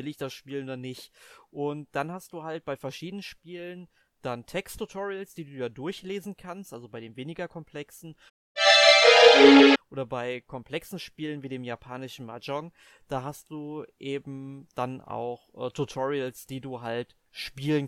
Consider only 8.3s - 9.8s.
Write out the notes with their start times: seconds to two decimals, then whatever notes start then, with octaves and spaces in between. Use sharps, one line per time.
8.55 D5 E5 G5 E6 A6 C7
9.00 A#4 B4 D#5 F5 G5 G#5
9.32 C#4 G#4 A4